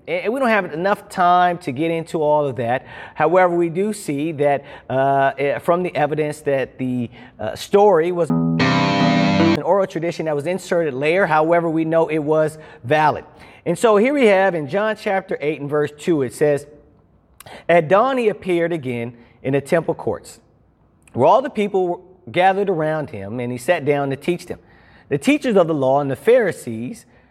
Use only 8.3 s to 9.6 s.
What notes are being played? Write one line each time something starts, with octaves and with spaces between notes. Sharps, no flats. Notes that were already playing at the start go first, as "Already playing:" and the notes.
Already playing: E2
G2 C3
E2
E3